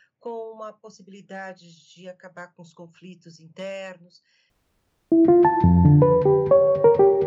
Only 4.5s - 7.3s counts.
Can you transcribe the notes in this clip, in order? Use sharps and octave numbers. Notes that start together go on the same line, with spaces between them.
E4
F4
A5
F2
D3
B4
G4
C#5
A#4
G4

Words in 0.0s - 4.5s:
com uma possibilidade de acabar com os conflitos internos.